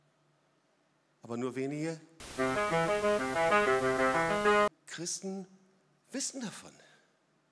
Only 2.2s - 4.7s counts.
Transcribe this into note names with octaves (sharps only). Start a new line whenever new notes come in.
C3
G#3
E3
G#3
G#3
C3
E3
G#3
C3
C3
C3
E3
G#3
G#3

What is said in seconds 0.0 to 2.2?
Aber nur wenige